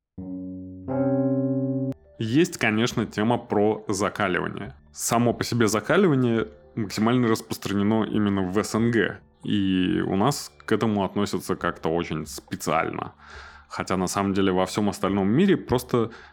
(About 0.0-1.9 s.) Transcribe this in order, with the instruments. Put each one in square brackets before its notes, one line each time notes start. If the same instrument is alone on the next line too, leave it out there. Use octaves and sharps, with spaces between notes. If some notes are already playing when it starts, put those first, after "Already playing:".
[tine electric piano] F#2
C3 C4 C#4